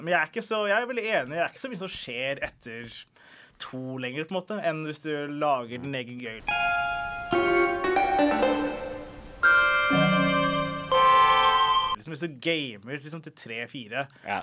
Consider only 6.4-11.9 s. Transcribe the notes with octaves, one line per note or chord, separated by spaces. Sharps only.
F5 G#5
F4 G4 C#5
F#4
G5
D4
A3
C5
C5 D5 F6 G6
D#3 F#3 C#4
B3 G4 A4 C5 C6